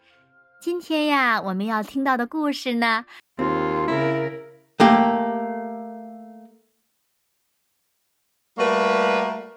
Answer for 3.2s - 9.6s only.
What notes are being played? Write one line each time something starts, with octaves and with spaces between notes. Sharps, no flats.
D#2 C4 F4
C#3 E4 A#4
A3 A#3 G4
G3 A3 A#3 F#4 A#4 B4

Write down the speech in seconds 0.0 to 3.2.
今天呀，我们要听到的故事呢，